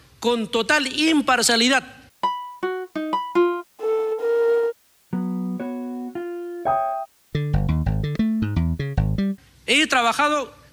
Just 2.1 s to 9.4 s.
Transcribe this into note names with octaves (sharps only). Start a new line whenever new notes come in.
B5
F#4
D#4
B5
F4
A4
A#4
F#3 B3
B3 F#4 C#5
F4
C#5 E5 G5 D#6
D3
G1
D#2
G#1
D3
A3
G#2
E2
C#3
G#1
G3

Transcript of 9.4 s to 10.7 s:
He trabajado